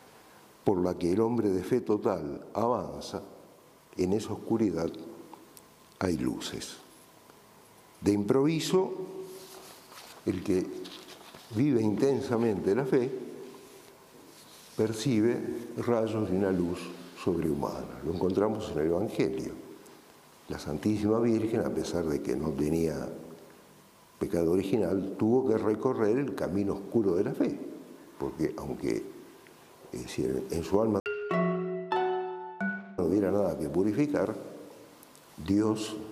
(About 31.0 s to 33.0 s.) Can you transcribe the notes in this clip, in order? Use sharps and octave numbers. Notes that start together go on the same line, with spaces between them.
G#4
F3 F#4 E5
F#4 F#5 A5
G3